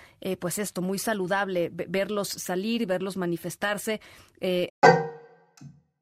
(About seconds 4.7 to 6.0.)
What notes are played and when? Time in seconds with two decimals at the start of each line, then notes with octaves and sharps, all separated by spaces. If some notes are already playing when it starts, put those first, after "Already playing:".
4.83 C#4 F#4 A#4 B4 G5 A#5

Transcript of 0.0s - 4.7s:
eh, pues esto, muy saludable, ve- verlos salir, verlos manifestarse eh,